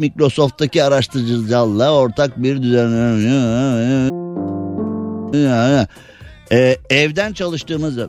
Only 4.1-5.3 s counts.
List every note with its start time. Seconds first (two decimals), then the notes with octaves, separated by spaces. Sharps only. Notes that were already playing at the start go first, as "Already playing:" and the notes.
Already playing: F3 F4
4.36 G2
4.78 A3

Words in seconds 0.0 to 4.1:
Microsoft'taki araştırıcılarla ortak bir düzen...